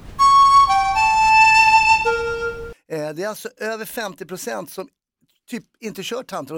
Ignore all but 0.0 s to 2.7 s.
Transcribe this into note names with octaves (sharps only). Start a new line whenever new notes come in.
C#6
G5
A5
A#4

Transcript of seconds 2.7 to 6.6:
Eh, det är alltså över 50% som typ inte kör tandtråd.